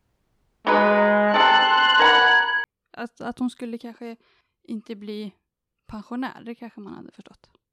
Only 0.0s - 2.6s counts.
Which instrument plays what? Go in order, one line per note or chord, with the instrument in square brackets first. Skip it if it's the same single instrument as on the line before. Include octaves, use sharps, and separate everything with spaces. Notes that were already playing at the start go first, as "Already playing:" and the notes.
[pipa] F#3 B4 [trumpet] G#3
[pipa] C3 A4 [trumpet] A5 [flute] C6 [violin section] F#6
[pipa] A#4 F#5 B5 [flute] G#6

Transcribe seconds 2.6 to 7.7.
Att, att hon skulle kanske inte bli pensionär, det kanske man hade förstått.